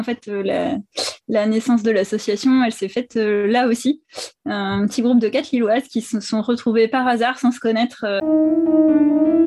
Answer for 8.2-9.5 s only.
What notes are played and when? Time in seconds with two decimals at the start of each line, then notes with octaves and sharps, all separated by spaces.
8.21 D#4
8.44 E4
8.66 D#4
8.88 D4
9.10 D#4
9.25 E4